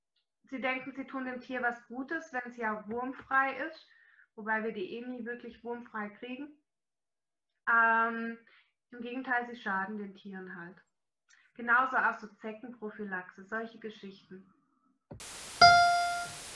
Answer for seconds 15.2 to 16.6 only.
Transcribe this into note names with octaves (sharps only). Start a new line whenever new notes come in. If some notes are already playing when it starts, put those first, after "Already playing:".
F5